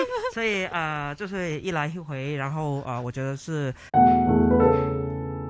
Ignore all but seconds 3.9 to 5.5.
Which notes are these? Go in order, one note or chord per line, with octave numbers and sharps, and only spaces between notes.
E2 B2 A3 F#5
E2 B2 A3
B4
C#3 A4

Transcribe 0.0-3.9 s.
所以呃，就是一来一回，然后呃，我觉得是